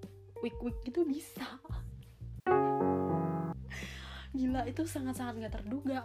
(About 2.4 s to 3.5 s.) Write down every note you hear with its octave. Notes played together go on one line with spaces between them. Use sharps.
F#4
C#3 G#4
F#2
E3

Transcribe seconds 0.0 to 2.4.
week week gitu bisa